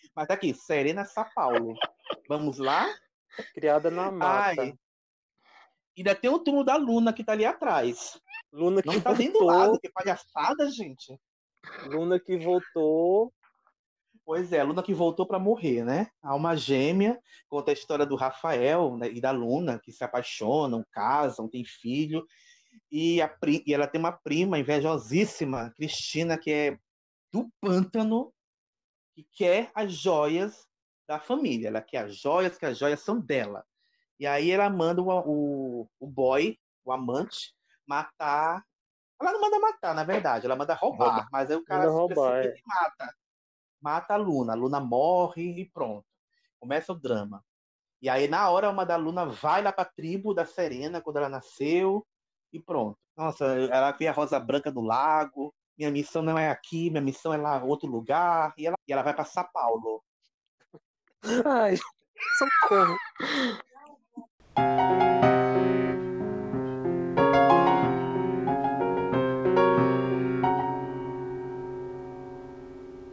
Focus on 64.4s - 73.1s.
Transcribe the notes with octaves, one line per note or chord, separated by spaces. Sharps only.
C3 F5 G#5
F#5 A#5
F#3
F5 G#5
C3 D#5 F#5
F#3
F#3
G#2
C3
F3
C#3 A#4 C#5
C#5 F5
F3 G#5 C6
F#5 A#5
C3
F#3
C#3 F5 G#5
F5 G#5
F#3 A#4
A#4
C3 C5
F#3
A#4 C#5
C3
F#3
C#3 F#5 A#5
F#5 A#5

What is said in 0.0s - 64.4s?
Mas tá aqui, Serena Sapaulo. Vamos lá? Criada na mata. Ai. Ainda tem o túmulo da Luna que tá ali atrás. Luna que Não tá nem do voltou. lado, que palhaçada, gente. Luna que voltou. Pois é, Luna que voltou para morrer, né? A alma gêmea conta a história do Rafael né, e da Luna, que se apaixonam, casam, têm filho. E, a, e ela tem uma prima invejosíssima, Cristina, que é do pântano, que quer as joias da família. Ela quer as joias, que as joias são dela. E aí ela manda o, o, o boy, o amante, matar. Ela não manda matar, na verdade, ela manda roubar. Roubar. Mas aí o cara Manda se roubar, precipita é. e mata. Mata a Luna. A Luna morre e pronto. Começa o drama. E aí, na hora, uma da Luna vai lá pra tribo da Serena, quando ela nasceu, e pronto. Nossa, ela vê a rosa branca no lago. Minha missão não é aqui, minha missão é lá em outro lugar. E ela, e ela vai pra São Paulo. Ai, socorro.